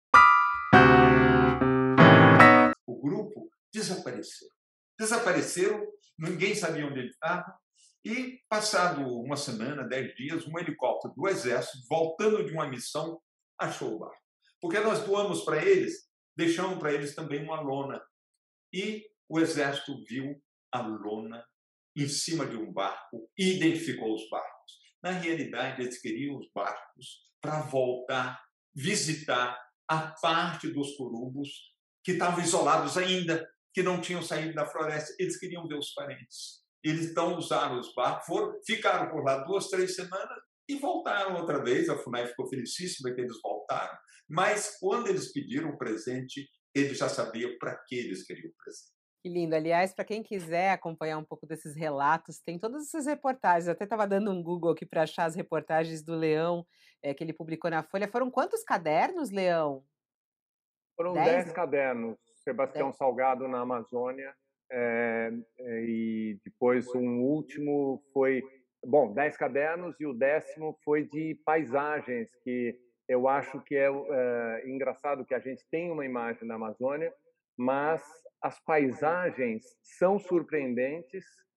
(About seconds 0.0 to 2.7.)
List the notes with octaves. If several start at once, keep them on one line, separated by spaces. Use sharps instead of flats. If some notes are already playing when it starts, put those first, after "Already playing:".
B5 D6 D#6 F6 B6
D2 C3 F#4 G6
C3
A2 C3 D#3 E3 C#4
B3 D#4 C#5 E6 A#6 B6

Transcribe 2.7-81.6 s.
O grupo desapareceu. Desapareceram, ninguém sabia onde ele estava. E, passado uma semana, dez dias, um helicóptero do Exército, voltando de uma missão, achou o barco. Porque nós doamos para eles, deixamos para eles também uma lona. E o Exército viu a lona em cima de um barco e identificou os barcos. Na realidade, eles queriam os barcos para voltar, visitar a parte dos curubos que estavam isolados ainda, que não tinham saído da floresta. Eles queriam ver os parentes. Eles então usaram os barcos, foram, ficaram por lá duas, três semanas e voltaram outra vez. A FUNAI ficou felicíssima que eles voltaram. Mas quando eles pediram o presente, eles já sabiam para que eles queriam o presente. Que lindo. Aliás, para quem quiser acompanhar um pouco desses relatos, tem todas essas reportagens. Eu até estava dando um Google aqui para achar as reportagens do Leão é, que ele publicou na Folha. Foram quantos cadernos, Leão? Foram dez, dez cadernos. Sebastião dez. Salgado na Amazônia. É, e depois um último foi. Bom, dez cadernos e o décimo foi de paisagens, que eu acho que é, é engraçado que a gente tem uma imagem da Amazônia mas as paisagens são surpreendentes,